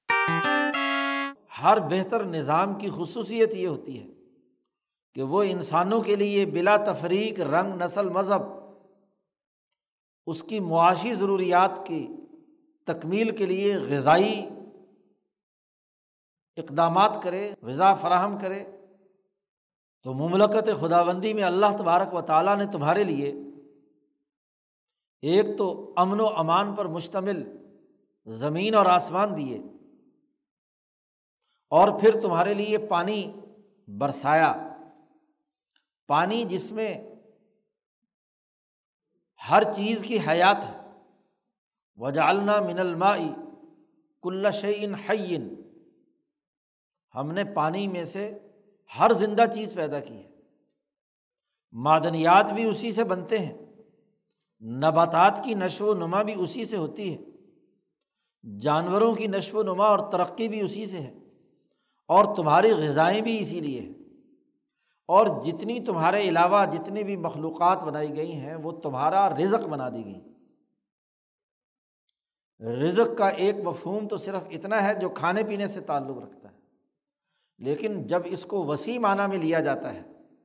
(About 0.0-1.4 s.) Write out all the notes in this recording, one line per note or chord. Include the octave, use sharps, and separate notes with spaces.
G4 A#4
E3
C4 D4
C#4 E5 F5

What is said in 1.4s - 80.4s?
ہر بہتر نظام کی خصوصیت یہ ہوتی ہے کہ وہ انسانوں کے لیے بلا تفریق رنگ، نسل، مذہب، اس کی معاشی ضروریات کی تکمیل کے لیے غذائی اقدامات کرے غذا فراہم کرے۔ تو مملکت خدا بندی میں اللہ تبارک و تعالیٰ نے تمہارے لیے ایک تو امن و امان پر مشتمل زمین اور آسمان دیے اور پھر تمہارے لیے پانی برسایا۔ پانی جس میں ہر چیز کی حیات ہے۔ وجالنا من المائی کل شعین حین ہم نے پانی میں سے ہر زندہ چیز پیدا کی ہے۔ معدنیات بھی اسی سے بنتے ہیں۔ نباتات کی نشو و نما بھی اسی سے ہوتی ہے۔ جانوروں کی نشو و نما اور ترقی بھی اسی سے ہے۔ اور تمہاری غذائیں بھی اسی لیے ہیں۔ اور جتنی تمہارے علاوہ جتنی بھی مخلوقات بنائی گئی ہیں، وہ تمہارا رزق بنا دی گئی۔ رزق کا ایک مفہوم تو صرف اتنا ہے جو کھانے پینے سے تعلق رکھتا ہے۔ لیکن جب اس کو وسیع معنیٰ میں لیا جاتا ہے،